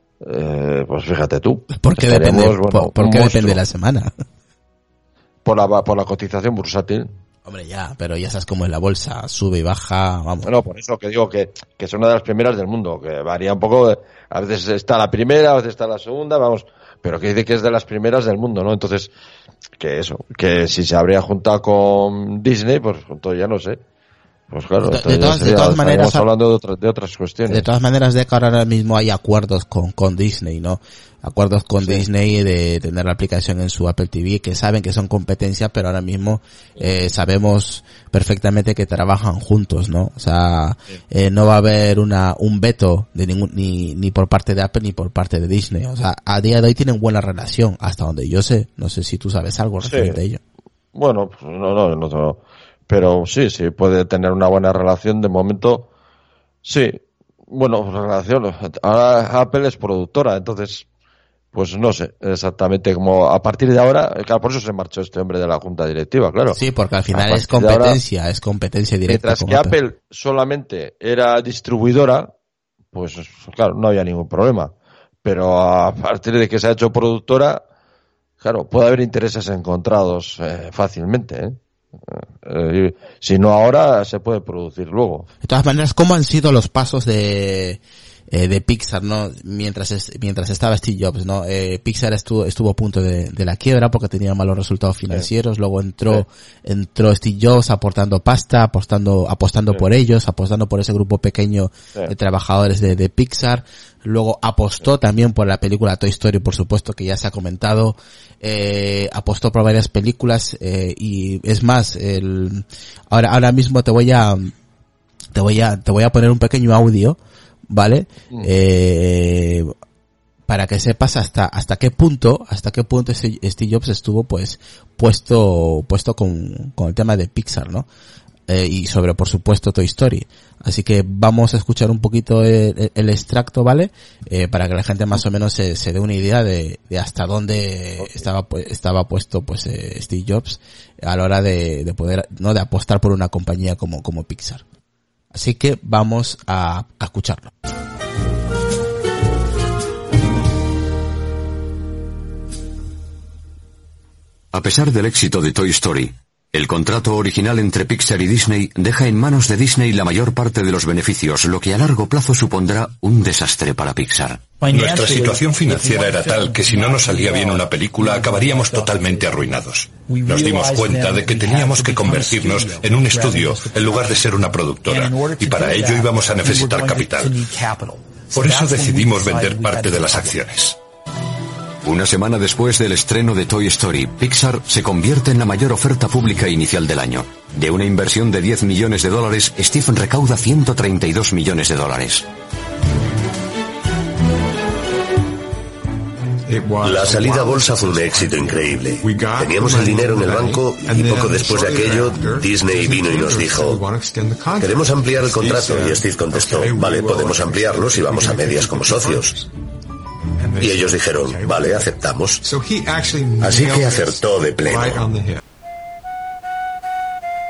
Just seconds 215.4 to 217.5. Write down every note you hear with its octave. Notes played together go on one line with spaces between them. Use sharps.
F5
F#5
F#5
F#5
F5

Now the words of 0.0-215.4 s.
eh, pues fíjate tú. ¿Por qué depende, bueno, por, por qué depende de la semana? Por la, por la cotización bursátil. Hombre, ya, pero ya sabes cómo es la bolsa, sube y baja, vamos. Bueno, por eso que digo que, que es una de las primeras del mundo, que varía un poco, a veces está la primera, a veces está la segunda, vamos, pero que dice que es de las primeras del mundo, ¿no? Entonces, que eso, que si se habría juntado con Disney, pues entonces ya no sé. Pues claro, De- de todas- de sería- todas maneras, hablando de, otras de otras cuestiones. De todas maneras, de que ahora mismo hay acuerdos con, con Disney, ¿no? Acuerdos con Sí. Disney de tener la aplicación en su Apple TV, que saben que son competencia, pero ahora mismo eh, sabemos perfectamente que trabajan juntos, ¿no? O sea, eh, no va a haber una un veto de ningún ni ni por parte de Apple ni por parte de Disney. O sea, a día de hoy tienen buena relación, hasta donde yo sé. No sé si tú sabes algo Sí. referente a ello. Bueno, pues no, no, no, no. Pero sí, sí, puede tener una buena relación de momento. Sí, bueno, relación. Ahora Apple es productora, entonces, pues no sé exactamente cómo a partir de ahora, claro, por eso se marchó este hombre de la junta directiva, claro. Sí, porque al final es ahora- competencia, es competencia directa. Mientras que Apple solamente era distribuidora, pues claro, no había ningún problema. Pero a partir de que se ha hecho productora, claro, puede haber intereses encontrados eh, fácilmente. ¿eh? Eh, si no ahora, se puede producir luego. De todas maneras, ¿cómo han sido los pasos de, eh, de Pixar, ¿no? Mientras, mientras estaba Steve Jobs, ¿no? Eh, Pixar estuvo, estuvo a punto de, de, la quiebra porque tenía malos resultados financieros, luego entró, entró Steve Jobs aportando pasta, apostando, apostando por ellos, apostando por ese grupo pequeño de trabajadores de, de Pixar, luego apostó también por la película Toy Story, por supuesto, que ya se ha comentado, eh, apostó por varias películas, eh, y es más, el, ahora, ahora mismo te voy a, te voy a, te voy a poner un pequeño audio, ¿vale? Mm. Eh, para que sepas hasta hasta qué punto hasta qué punto Steve Jobs estuvo pues puesto puesto con, con el tema de Pixar no eh, y sobre por supuesto Toy Story. Así que vamos a escuchar un poquito el, el extracto vale eh, para que la gente más o menos se, se dé una idea de, de hasta dónde estaba estaba puesto pues eh, Steve Jobs a la hora de, de poder no de apostar por una compañía como como Pixar Así que vamos a, a escucharlo. A pesar del éxito de Toy Story, el contrato original entre Pixar y Disney deja en manos de Disney la mayor parte de los beneficios, lo que a largo plazo supondrá un desastre para Pixar. Nuestra situación financiera era tal que si no nos salía bien una película acabaríamos totalmente arruinados. Nos dimos cuenta de que teníamos que convertirnos en un estudio en lugar de ser una productora y para ello íbamos a necesitar capital. Por eso decidimos vender parte de las acciones. Una semana después del estreno de Toy Story, Pixar se convierte en la mayor oferta pública inicial del año. De una inversión de 10 millones de dólares, Stephen recauda 132 millones de dólares. La salida a bolsa fue un éxito increíble. Teníamos el dinero en el banco y poco después de aquello, Disney vino y nos dijo, queremos ampliar el contrato y Steve contestó, vale, podemos ampliarlo si vamos a medias como socios. Y ellos dijeron, vale, aceptamos. Así que acertó de pleno.